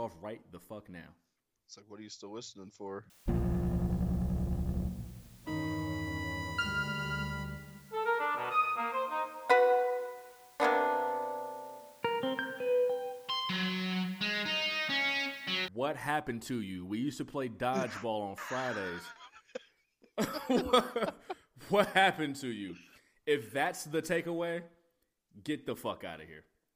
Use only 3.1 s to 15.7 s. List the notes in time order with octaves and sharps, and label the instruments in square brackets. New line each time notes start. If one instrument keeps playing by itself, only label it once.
[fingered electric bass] D1 B1 A#2 F3
[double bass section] E2 G2 C#4 [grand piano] D#3 D#4 [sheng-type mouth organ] B5
[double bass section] D2 G3 G#3 [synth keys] F6
[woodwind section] A4
A#4
D4
B2
D#6
D#6
A#3
C5
D#4
[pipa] F#4 B4 F#5
C3 A#3 B3 D4
[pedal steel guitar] A#4
C4
G6
B4
G5
[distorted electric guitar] C6
F#3
G#3
D#4
C#4
F#3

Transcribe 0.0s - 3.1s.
off right the fuck now. It's like, what are you still listening for?